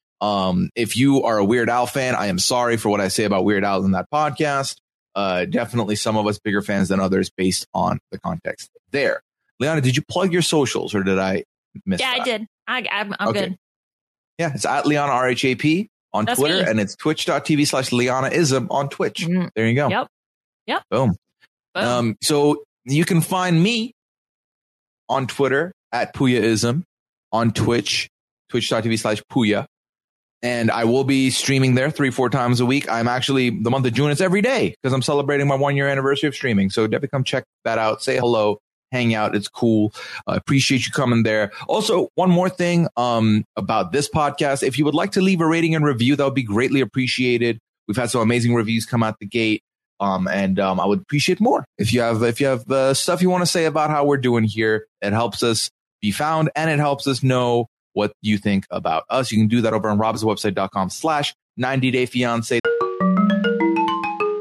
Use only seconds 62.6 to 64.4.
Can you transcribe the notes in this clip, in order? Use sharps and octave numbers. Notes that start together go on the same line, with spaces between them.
A#4
F#4
F#3
G#3
D5
A#4
E4
A5
C6
G#5
G#4